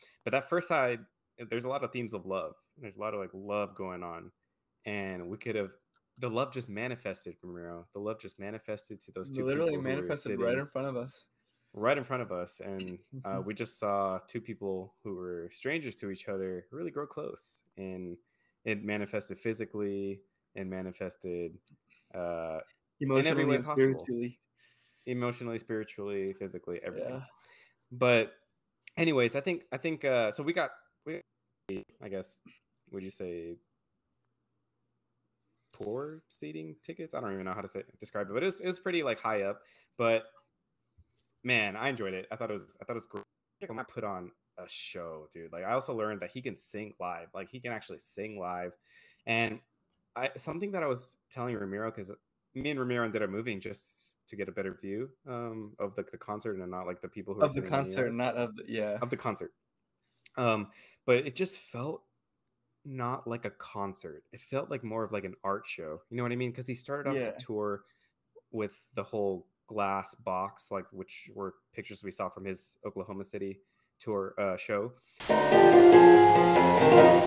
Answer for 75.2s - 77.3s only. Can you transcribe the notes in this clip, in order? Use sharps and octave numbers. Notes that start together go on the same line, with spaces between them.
D2 D#4
D3 F3 G4
G#2 F4
F3 G#4
G#2
F3
F2
C3 D#3
F4
F2 D#4